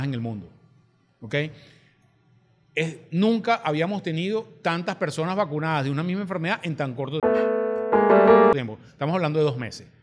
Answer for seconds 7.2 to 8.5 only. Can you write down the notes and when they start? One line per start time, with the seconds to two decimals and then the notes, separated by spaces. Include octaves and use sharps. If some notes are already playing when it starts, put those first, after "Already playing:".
7.23 A3 B3
7.92 G#3 A#3
8.10 G3 A3
8.27 G#3 A#3